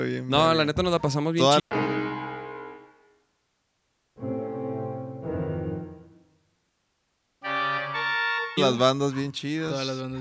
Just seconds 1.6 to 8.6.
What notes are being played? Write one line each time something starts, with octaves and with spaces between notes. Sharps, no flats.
C2 G#3 D#4
A2 C3 C4 C#4
F2 G#2 D#3 E3
C#3 G4 D5
A#4 A5 C#6